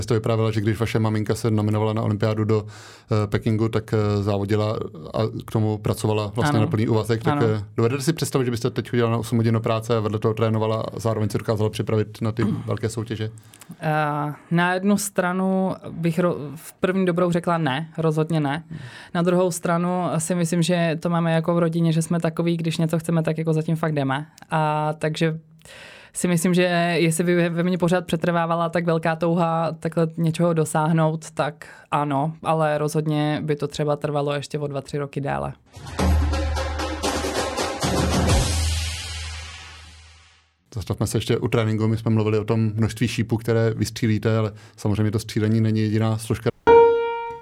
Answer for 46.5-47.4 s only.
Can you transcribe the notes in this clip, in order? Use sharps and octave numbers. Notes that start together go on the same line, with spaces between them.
A#4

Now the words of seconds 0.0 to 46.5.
jste vyprávěla, že když vaše maminka se nominovala na olympiádu do uh, Pekingu, tak uh, závodila a k tomu pracovala vlastně ano. na plný úvazek. Tak uh, dovedete si představit, že byste teď chodila na 8 hodin práce a vedle toho trénovala a zároveň se dokázala připravit na ty velké soutěže? Uh, na jednu stranu bych ro- v první dobrou řekla ne, rozhodně ne. Na druhou stranu si myslím, že to máme jako v rodině, že jsme takový, když něco chceme, tak jako zatím fakt jdeme. A takže si myslím, že jestli by ve mně pořád přetrvávala tak velká touha takhle něčeho dosáhnout, tak ano, ale rozhodně by to třeba trvalo ještě o dva, tři roky déle. Zastavme se ještě u tréninku. My jsme mluvili o tom množství šípů, které vystřílíte, ale samozřejmě to střílení není jediná složka